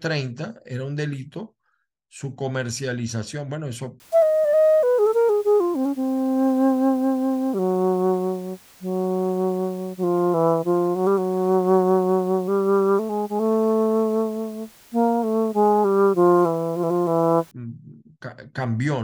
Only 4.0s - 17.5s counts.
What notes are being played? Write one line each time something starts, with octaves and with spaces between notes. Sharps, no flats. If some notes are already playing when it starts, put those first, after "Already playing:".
E5
D#5
D5
D#5
B4
G#4
A4
A#4
G#4
G#4
F4
C4
C#4
C4
G3
F#3
F#3
F#3
F3
E3
F3
F#3
G3
F#3
G3
A3
G#3
G#3
A3
A#3
A3
G#3
G3
F3
E3
F3
E3
F3
E3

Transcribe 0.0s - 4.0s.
30 era un delito su comercialización. Bueno, eso